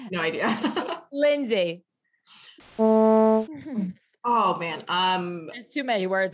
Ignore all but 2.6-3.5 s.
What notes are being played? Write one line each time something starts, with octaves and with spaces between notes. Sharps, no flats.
A3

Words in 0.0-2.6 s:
no idea. Lindsay.